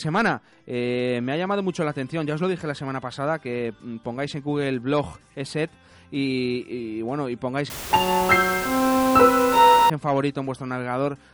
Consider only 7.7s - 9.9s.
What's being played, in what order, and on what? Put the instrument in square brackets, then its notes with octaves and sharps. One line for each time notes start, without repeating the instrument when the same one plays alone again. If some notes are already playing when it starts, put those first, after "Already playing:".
[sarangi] F#3 [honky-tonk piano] A5 F7
[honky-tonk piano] E6 G6 C7
[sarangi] C4
[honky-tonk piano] B4 E6
[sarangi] A#5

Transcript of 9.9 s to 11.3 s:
en favorito en vuestro navegador